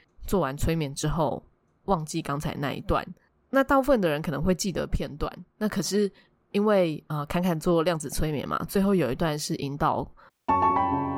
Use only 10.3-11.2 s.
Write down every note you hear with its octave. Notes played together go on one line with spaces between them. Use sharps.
F#2 A5 C#6
A5 C#6
F#2
G5 B5
C#3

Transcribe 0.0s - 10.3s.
做完催眠之后，忘记刚才那一段。那大部分的人可能会记得片段。那可是因为呃，侃侃做量子催眠嘛，最后有一段是引导